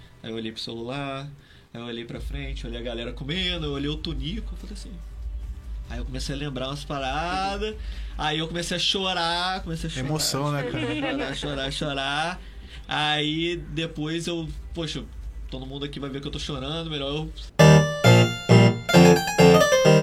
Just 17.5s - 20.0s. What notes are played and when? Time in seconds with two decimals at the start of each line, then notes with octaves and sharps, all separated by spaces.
17.59 D#2 D#3 G3 D5
18.04 A#1 A#2 F3 F5
18.49 A#1 A#2 G3
18.89 F5
18.94 F2 D3 F3 G5
19.05 G#5
19.16 G5
19.28 G#5
19.39 F2 D3 F3 G5
19.54 D#5
19.61 D5
19.72 C5
19.85 D#3 G3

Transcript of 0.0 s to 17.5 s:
Aí eu olhei pro celular. Aí eu olhei pra frente, olhei a galera comendo, eu olhei o Tunico. Eu falei assim. Aí eu comecei a lembrar umas paradas. Aí eu comecei a chorar, comecei a chorar. Emoção, né, cara? Chorar, chorar, chorar. Aí depois eu, poxa, todo mundo aqui vai ver que eu tô chorando, melhor eu